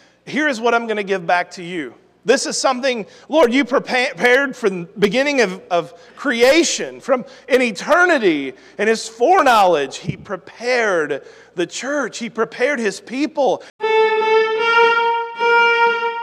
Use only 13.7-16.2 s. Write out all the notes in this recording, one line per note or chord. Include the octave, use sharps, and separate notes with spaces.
A4
A4
A#4
A#4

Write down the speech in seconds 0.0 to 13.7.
Here's what I'm going to give back to you. This is something, Lord, you prepared from the beginning of, of creation, from in eternity. In His foreknowledge, He prepared the church, He prepared His people.